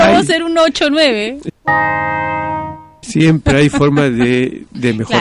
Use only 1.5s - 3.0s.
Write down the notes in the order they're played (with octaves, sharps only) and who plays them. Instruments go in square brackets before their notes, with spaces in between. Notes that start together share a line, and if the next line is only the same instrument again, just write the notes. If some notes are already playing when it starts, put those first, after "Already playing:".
[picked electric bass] F2 G#2 D3 [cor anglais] D#4 [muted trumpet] C5 [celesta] G#5 D#6 A#6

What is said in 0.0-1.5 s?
Vamos a hacer un 8-9.